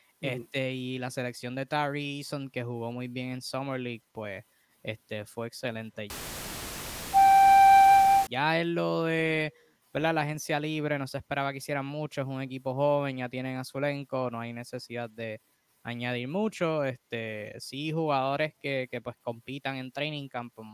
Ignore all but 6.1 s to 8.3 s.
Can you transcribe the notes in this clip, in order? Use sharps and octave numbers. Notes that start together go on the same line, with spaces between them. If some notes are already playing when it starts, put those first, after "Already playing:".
G5